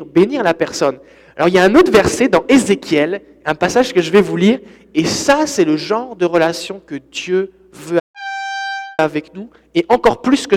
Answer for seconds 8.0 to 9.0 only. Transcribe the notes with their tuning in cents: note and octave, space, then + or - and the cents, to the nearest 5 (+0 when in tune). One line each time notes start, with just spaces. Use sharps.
G5 +0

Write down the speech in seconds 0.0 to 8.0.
bénir la personne. Alors il y a un autre verset dans Ézéchiel, un passage que je vais vous lire, et ça c'est le genre de relation que Dieu veut